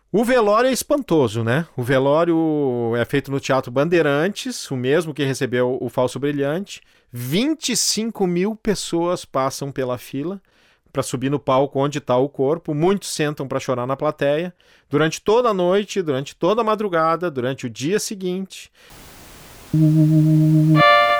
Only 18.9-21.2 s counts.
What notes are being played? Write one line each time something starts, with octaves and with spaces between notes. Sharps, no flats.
D#3
D5 F5